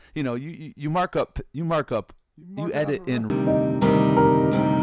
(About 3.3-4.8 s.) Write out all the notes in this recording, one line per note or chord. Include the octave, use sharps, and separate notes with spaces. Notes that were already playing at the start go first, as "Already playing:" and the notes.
Already playing: D2 C3 D#3 G3
D#4
D2 C3 D#3 G3 A#4
A#4
D2 C3 D#3 G3